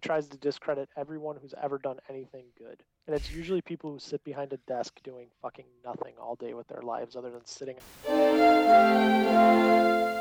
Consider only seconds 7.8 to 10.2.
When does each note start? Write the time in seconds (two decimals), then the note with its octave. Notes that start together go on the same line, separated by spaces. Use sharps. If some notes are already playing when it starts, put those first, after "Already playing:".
8.04 C4 D#4 A4 D5
8.34 F5
8.63 A3 C4 G4 F5
8.93 G5
9.23 A3 C4 F4 A4 F5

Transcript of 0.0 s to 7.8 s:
tries to discredit everyone who's ever done anything good, and it's usually people who sit behind a desk doing fucking nothing all day with their lives other than sitting